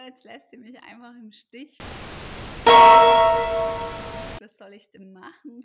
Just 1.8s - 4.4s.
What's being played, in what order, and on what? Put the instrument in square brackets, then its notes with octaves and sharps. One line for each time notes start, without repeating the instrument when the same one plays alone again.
[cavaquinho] A#4 E5 C#6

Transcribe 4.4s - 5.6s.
Was soll ich denn machen?